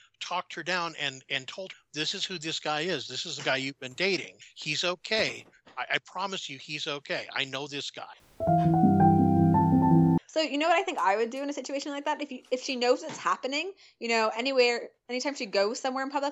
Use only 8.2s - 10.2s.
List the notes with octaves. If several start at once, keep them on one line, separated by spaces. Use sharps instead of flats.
E5
E3 F5
E3
F#5
G2
E3 G5
C4
E3
E3 A5
C4
A5
E3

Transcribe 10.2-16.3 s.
So you know what I think I would do in a situation like that if you if she knows it's happening, you know, anywhere anytime she goes somewhere in public,